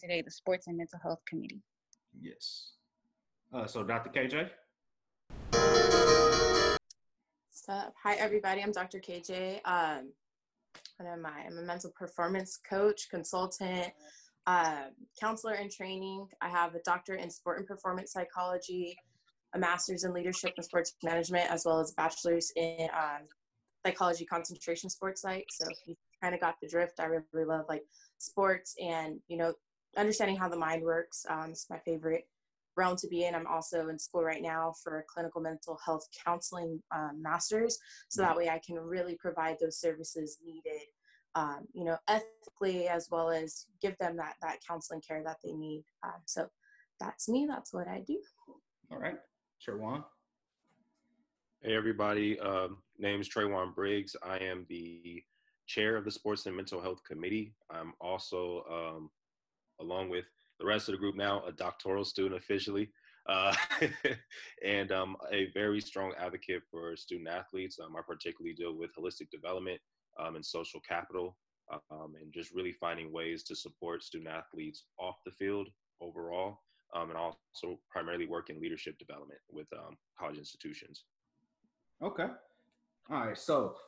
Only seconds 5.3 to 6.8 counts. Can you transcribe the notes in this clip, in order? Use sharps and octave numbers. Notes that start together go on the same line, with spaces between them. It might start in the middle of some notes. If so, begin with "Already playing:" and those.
C#2 F#3 G3 A#4 B5
F#4 A4 F5
F3 D#4 E4 A#4 C#5
C#4 D#4 A#4 D#5 G5
D#3 F#4 A#4 A#5
D#4 E4 G#4 D5